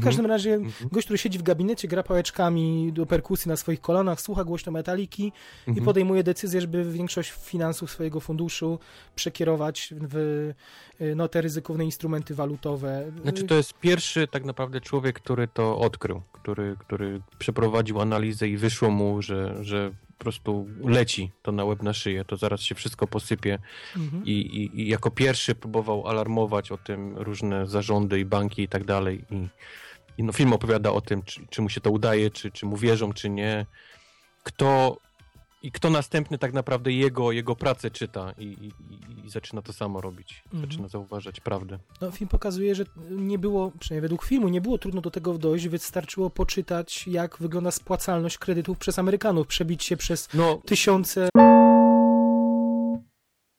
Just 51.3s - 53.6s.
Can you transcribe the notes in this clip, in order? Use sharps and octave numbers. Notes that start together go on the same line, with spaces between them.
A#3 C#5 A5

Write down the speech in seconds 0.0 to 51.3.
każdym razie Mhm. gość, który siedzi w gabinecie, gra pałeczkami do perkusji na swoich kolanach, słucha głośno metaliki i Mhm. podejmuje decyzję, żeby większość finansów swojego funduszu przekierować w y, no, te ryzykowne instrumenty walutowe. Znaczy to jest pierwszy tak naprawdę człowiek, który to odkrył, który, który przeprowadził analizę i wyszło mu, że, że po prostu leci to na łeb na szyję, to zaraz się wszystko posypie. Mhm. i, i, i jako pierwszy próbował alarmować o tym różne zarządy i banki i tak dalej. I, i no film opowiada o tym, czy, czy mu się to udaje, czy, czy mu wierzą, czy nie, kto i kto następny tak naprawdę jego, jego pracę czyta i, i, i- i zaczyna to samo robić, Mhm. zaczyna zauważać prawdę. No, film pokazuje, że nie było, przynajmniej według filmu, nie było trudno do tego dojść, wystarczyło poczytać, jak wygląda spłacalność kredytów przez Amerykanów, przebić się przez No, tysiące...